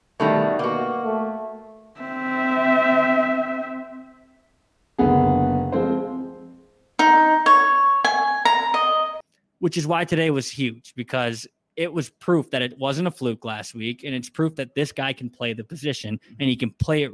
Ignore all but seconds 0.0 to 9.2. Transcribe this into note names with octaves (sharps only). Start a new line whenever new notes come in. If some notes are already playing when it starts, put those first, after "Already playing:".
B2 D#3 G3 A3
B2 A#3 F#4
A3
C4 E5
F#1 D3 B3 G#4
F3 G#3 C4 C5
D#4
C#5
G#5
A#5
D#5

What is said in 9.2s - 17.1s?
which is why today was huge because it was proof that it wasn't a fluke last week. And it's proof that this guy can play the position and he can play it